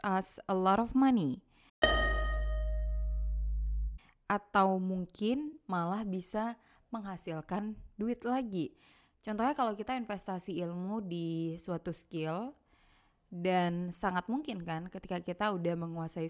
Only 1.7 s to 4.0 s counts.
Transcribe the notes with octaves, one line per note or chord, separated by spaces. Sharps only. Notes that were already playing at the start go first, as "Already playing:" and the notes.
G#1 D#5